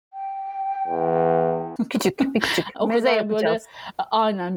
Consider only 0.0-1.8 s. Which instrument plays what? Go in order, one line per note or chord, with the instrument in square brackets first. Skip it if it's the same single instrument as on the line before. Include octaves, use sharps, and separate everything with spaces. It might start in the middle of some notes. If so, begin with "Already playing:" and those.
[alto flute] G5
[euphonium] E2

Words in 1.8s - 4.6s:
Küçük bir küçük. O Meze kadar yapacağız. Aynen